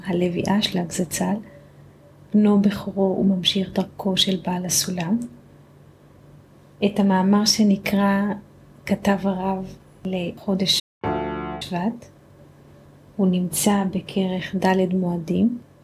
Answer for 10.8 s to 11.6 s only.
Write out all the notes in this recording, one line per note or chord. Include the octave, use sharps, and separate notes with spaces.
D2 F3 D4 A4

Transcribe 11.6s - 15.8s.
שבט, הוא נמצא בכרך ד' מועדים,